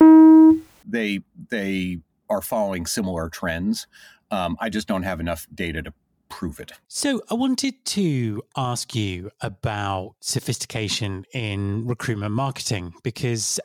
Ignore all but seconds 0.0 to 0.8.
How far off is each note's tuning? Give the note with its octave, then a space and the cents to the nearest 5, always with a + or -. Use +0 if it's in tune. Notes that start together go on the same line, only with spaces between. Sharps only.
D#4 +35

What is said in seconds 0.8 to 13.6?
they, they are following similar trends. Um, I just don't have enough data to prove it. So I wanted to ask you about sophistication in recruitment marketing because